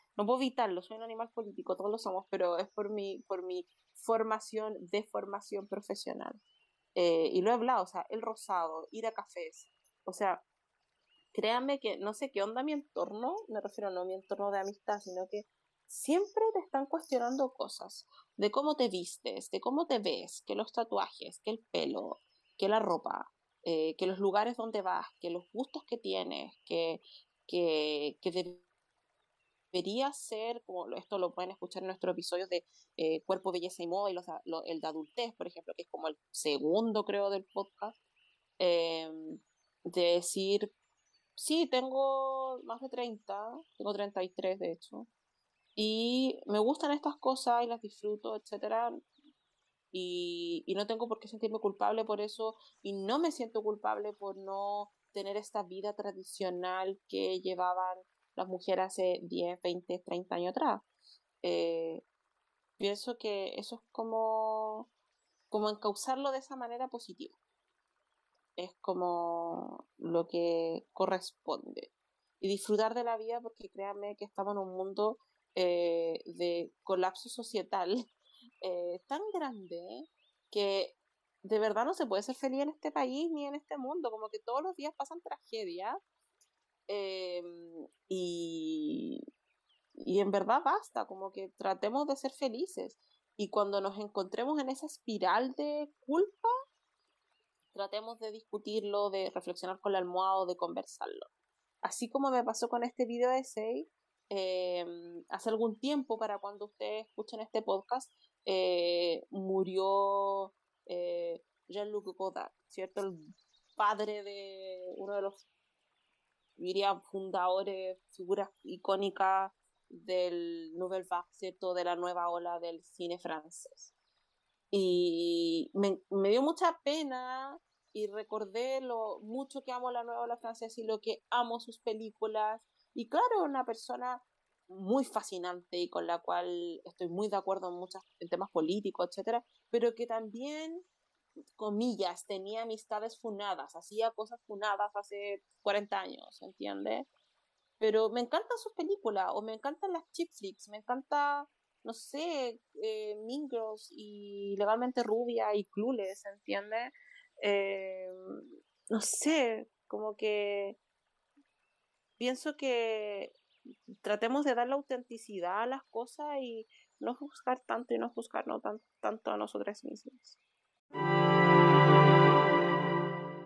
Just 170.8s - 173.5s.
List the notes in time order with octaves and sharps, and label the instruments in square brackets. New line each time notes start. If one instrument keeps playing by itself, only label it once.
[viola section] D3 F3 G4 B5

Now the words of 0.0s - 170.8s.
no puedo evitarlo, soy un animal político, todos lo somos, pero es por mi, por mi formación, de formación profesional. Eh, y lo he hablado, o sea, el rosado, ir a cafés, o sea, créanme que no sé qué onda mi entorno, me refiero no a mi entorno de amistad, sino que siempre te están cuestionando cosas, de cómo te vistes, de cómo te ves, que los tatuajes, que el pelo, que la ropa, eh, que los lugares donde vas, que los gustos que tienes, que, que, debería ser, como esto lo pueden escuchar en nuestros episodios de eh, Cuerpo, Belleza y Moda, y los, el de adultez, por ejemplo, que es como el segundo, creo, del podcast, em, de decir, sí, tengo más de 30, tengo 33 de hecho, y me gustan estas cosas y las disfruto, etcétera. Y, y no tengo por qué sentirme culpable por eso. Y no me siento culpable por no tener esta vida tradicional que llevaban las mujeres hace 10, 20, 30 años atrás. Eh, pienso que eso es como, como encauzarlo de esa manera positiva. Es como lo que corresponde. Y disfrutar de la vida porque créanme que estamos en un mundo eh, de colapso societal eh, tan grande que de verdad no se puede ser feliz en este país ni en este mundo, como que todos los días pasan tragedias y, y en verdad basta, como que tratemos de ser felices y cuando nos encontremos en esa espiral de culpa, tratemos de discutirlo, de reflexionar con la almohada o de conversarlo. Así como me pasó con este video essay, eh, hace algún tiempo, para cuando ustedes escuchen este podcast, eh, murió eh, Jean-Luc Godard, ¿cierto? El padre de uno de los, diría, fundadores, figuras icónicas del Nouvelle Vague, ¿cierto? De la nueva ola del cine francés. Y me, me dio mucha pena y recordé lo mucho que amo la nueva ola francesa y lo que amo sus películas y claro, una persona muy fascinante y con la cual estoy muy de acuerdo en muchos temas políticos, etcétera, pero que también, comillas, tenía amistades funadas, hacía cosas funadas hace 40 años, ¿entiendes? Pero me encantan sus películas, o me encantan las chick flicks, me encanta, no sé, eh, Mean Girls y Legalmente Rubia y Clueless, ¿entiendes? Eh, no sé, como que pienso que tratemos de dar la autenticidad a las cosas y no juzgar tanto y no juzgar no tanto a nosotras mismas.